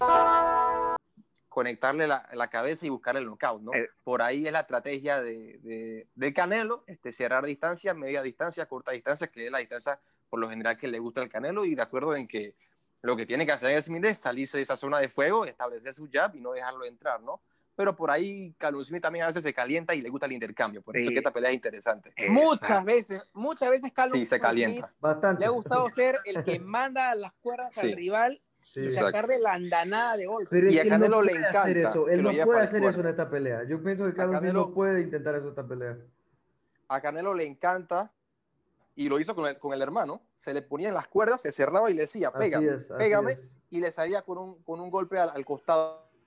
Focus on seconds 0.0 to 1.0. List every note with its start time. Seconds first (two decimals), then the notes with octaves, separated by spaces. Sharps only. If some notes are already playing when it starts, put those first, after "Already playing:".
0.01 B3
0.08 E4
0.15 A4